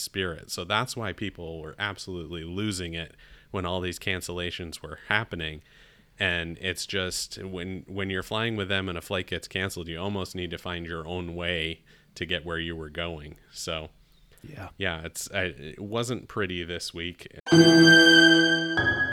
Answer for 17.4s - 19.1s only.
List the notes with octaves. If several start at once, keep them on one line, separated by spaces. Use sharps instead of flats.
E3 G6
G#6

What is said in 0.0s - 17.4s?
Spirit. So that's why people were absolutely losing it when all these cancellations were happening. And it's just when when you're flying with them and a flight gets canceled, you almost need to find your own way to get where you were going. So yeah. Yeah, it's it wasn't pretty this week.